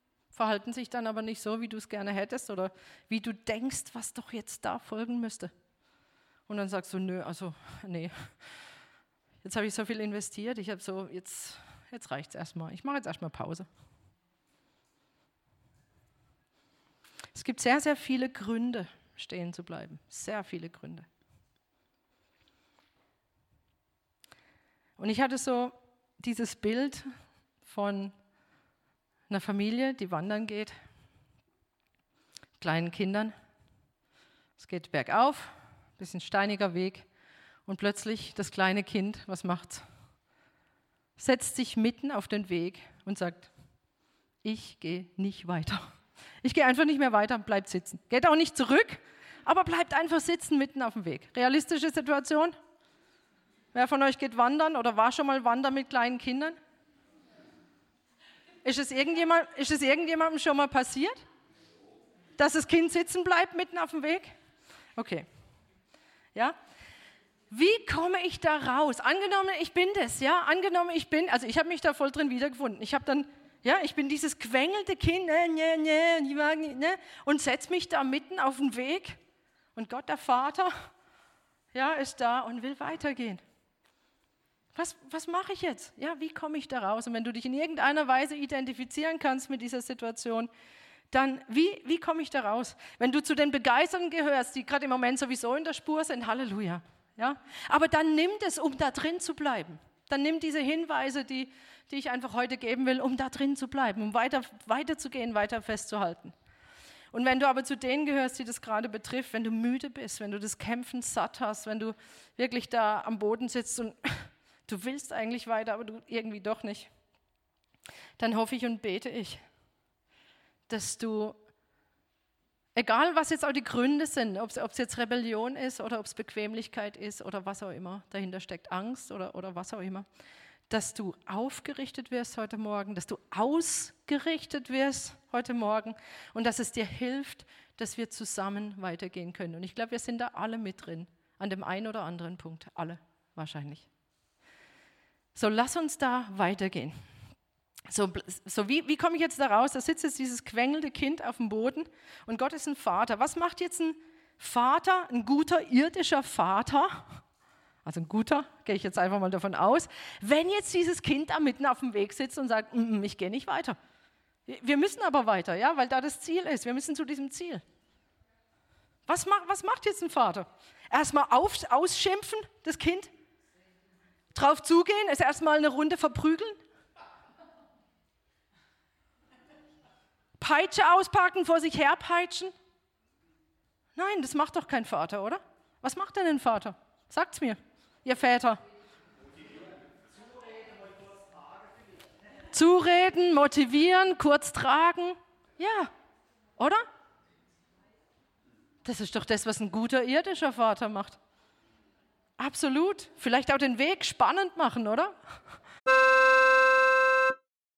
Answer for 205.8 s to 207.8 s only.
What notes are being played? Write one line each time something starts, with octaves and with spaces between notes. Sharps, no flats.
C5 E6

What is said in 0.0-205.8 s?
verhalten sich dann aber nicht so, wie du es gerne hättest oder wie du denkst, was doch jetzt da folgen müsste. Und dann sagst du, nö, also nee, jetzt habe ich so viel investiert, ich habe so, jetzt, jetzt reicht es erstmal, ich mache jetzt erstmal Pause. Es gibt sehr, sehr viele Gründe, stehen zu bleiben, sehr viele Gründe. Und ich hatte so dieses Bild von einer Familie, die wandern geht, kleinen Kindern. Es geht bergauf, bisschen steiniger Weg und plötzlich das kleine Kind, was macht's? Setzt sich mitten auf den Weg und sagt, ich gehe nicht weiter. Ich gehe einfach nicht mehr weiter und bleibt sitzen. Geht auch nicht zurück, aber bleibt einfach sitzen mitten auf dem Weg. Realistische Situation? Wer von euch geht wandern oder war schon mal wandern mit kleinen Kindern? Ist es, irgendjemand, ist es irgendjemandem schon mal passiert? Dass das Kind sitzen bleibt mitten auf dem Weg? Okay. Ja? Wie komme ich da raus? Angenommen, ich bin das, ja? Angenommen, ich bin, also ich habe mich da voll drin wiedergefunden. Ich habe dann, ja, ich bin dieses quengelte Kind, ne, ne, ne, ne, und setze mich da mitten auf den Weg. Und Gott, der Vater, ja, ist da und will weitergehen. Was, was mache ich jetzt? Ja, wie komme ich da raus? Und wenn du dich in irgendeiner Weise identifizieren kannst mit dieser Situation, dann wie, wie komme ich da raus? Wenn du zu den Begeisterten gehörst, die gerade im Moment sowieso in der Spur sind, Halleluja. Ja? Aber dann nimm es, um da drin zu bleiben. Dann nimm diese Hinweise, die, die ich einfach heute geben will, um da drin zu bleiben, um weiter, weiter zu gehen, weiter festzuhalten. Und wenn du aber zu denen gehörst, die das gerade betrifft, wenn du müde bist, wenn du das Kämpfen satt hast, wenn du wirklich da am Boden sitzt und Du willst eigentlich weiter, aber du irgendwie doch nicht. Dann hoffe ich und bete ich, dass du, egal was jetzt auch die Gründe sind, ob es jetzt Rebellion ist oder ob es Bequemlichkeit ist oder was auch immer, dahinter steckt Angst oder, oder was auch immer, dass du aufgerichtet wirst heute Morgen, dass du ausgerichtet wirst heute Morgen und dass es dir hilft, dass wir zusammen weitergehen können. Und ich glaube, wir sind da alle mit drin, an dem einen oder anderen Punkt, alle wahrscheinlich. So, lass uns da weitergehen. So, so wie, wie komme ich jetzt da raus? Da sitzt jetzt dieses quengelnde Kind auf dem Boden und Gott ist ein Vater. Was macht jetzt ein Vater, ein guter irdischer Vater? Also ein guter, gehe ich jetzt einfach mal davon aus, wenn jetzt dieses Kind da mitten auf dem Weg sitzt und sagt, mm, ich gehe nicht weiter. Wir müssen aber weiter, ja, weil da das Ziel ist. Wir müssen zu diesem Ziel. Was, macht, was macht jetzt ein Vater? Erstmal auf, ausschimpfen, das Kind? Drauf zugehen, es erstmal eine Runde verprügeln? Peitsche auspacken, vor sich herpeitschen? Nein, das macht doch kein Vater, oder? Was macht denn ein Vater? Sagt's mir, ihr Väter. Zureden, motivieren, kurz tragen. Ja, oder? Das ist doch das, was ein guter irdischer Vater macht. Absolut. Vielleicht auch den Weg spannend machen, oder?